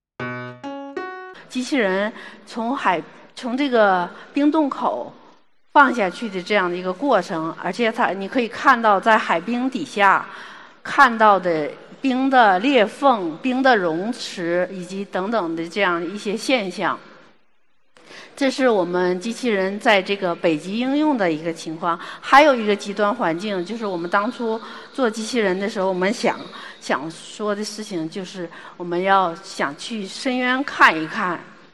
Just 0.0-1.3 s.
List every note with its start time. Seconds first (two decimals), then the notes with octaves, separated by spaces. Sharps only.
0.20 B2
0.64 C#4
0.97 F#4